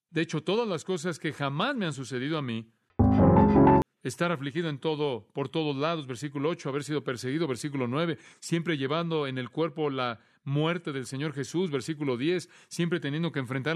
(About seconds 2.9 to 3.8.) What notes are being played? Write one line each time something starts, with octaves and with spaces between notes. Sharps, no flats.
G#1
F#2 C#3 E3 C4
C#2 A5
C#3 F#3 C#4 E4
A5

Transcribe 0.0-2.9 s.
de hecho, todas las cosas que jamás me han sucedido a mí,